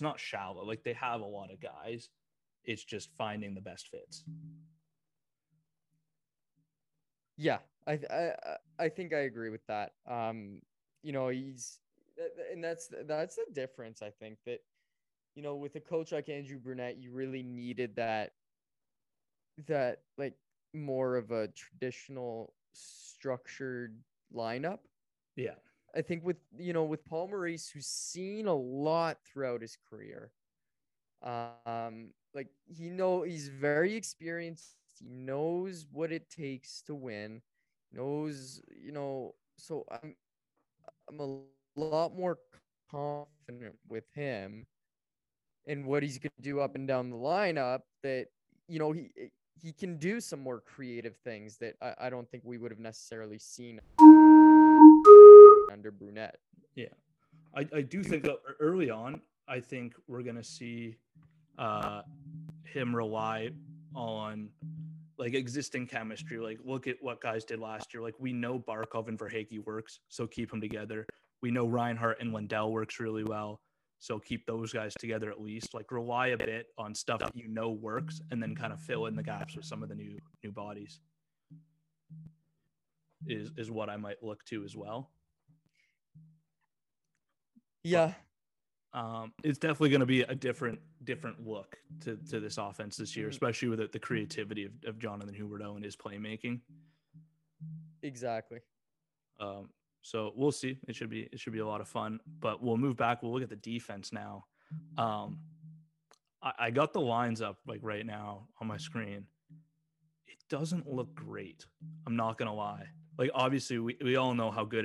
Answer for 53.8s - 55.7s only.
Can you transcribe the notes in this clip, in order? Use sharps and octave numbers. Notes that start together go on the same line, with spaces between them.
D#4
G#4